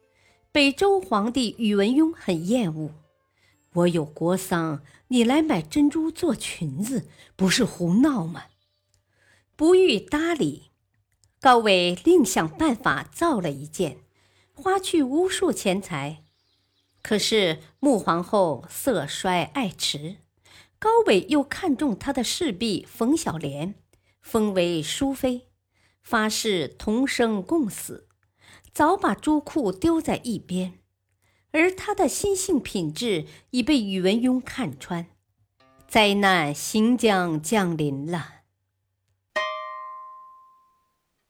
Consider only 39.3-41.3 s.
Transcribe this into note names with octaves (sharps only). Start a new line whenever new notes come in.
D#5 C6 D6